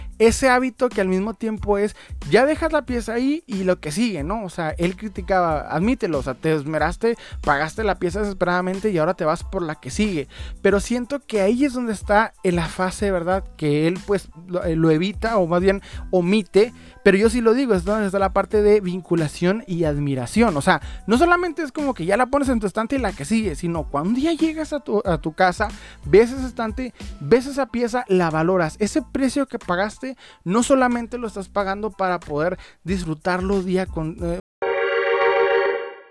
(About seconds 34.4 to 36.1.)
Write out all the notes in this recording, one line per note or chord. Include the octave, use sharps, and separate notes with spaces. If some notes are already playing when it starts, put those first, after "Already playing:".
G4 A#4 C#5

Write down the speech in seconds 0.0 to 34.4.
ese hábito que al mismo tiempo es, ya dejas la pieza ahí y lo que sigue, ¿no? O sea, él criticaba, admítelo, o sea, te esmeraste, pagaste la pieza desesperadamente y ahora te vas por la que sigue. Pero siento que ahí es donde está en la fase, ¿verdad? Que él pues lo, lo evita o más bien omite. Pero yo sí lo digo, es donde está la parte de vinculación y admiración. O sea, no solamente es como que ya la pones en tu estante y la que sigue, sino cuando un día llegas a tu, a tu casa, ves ese estante, ves esa pieza, la valoras. Ese precio que pagaste, no solamente lo estás pagando para poder disfrutarlo día con eh,